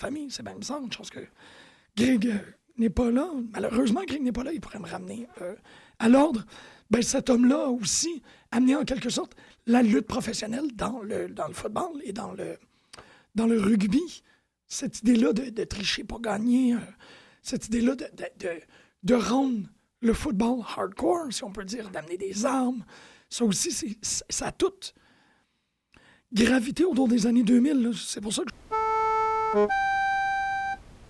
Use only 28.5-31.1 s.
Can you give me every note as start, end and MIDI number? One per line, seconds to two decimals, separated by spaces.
28.72 29.53 69
29.54 29.64 56
29.69 30.73 79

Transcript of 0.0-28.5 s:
famille. C'est bien bizarre. Une chose que Greg euh, n'est pas là. Malheureusement, Greg n'est pas là. Il pourrait me ramener euh, à l'ordre. Ben, cet homme-là aussi amené en quelque sorte la lutte professionnelle dans le, dans le football et dans le, dans le rugby cette idée-là de, tricher pour gagner, euh, cette idée-là de, de, rendre le football hardcore, si on peut dire, d'amener des armes, ça aussi, ça a tout gravité autour des années 2000. C'est pour ça que